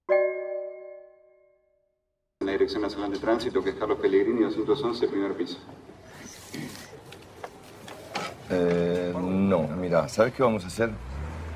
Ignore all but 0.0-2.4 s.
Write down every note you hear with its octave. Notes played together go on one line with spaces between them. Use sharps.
F#4 D5 D#5 G5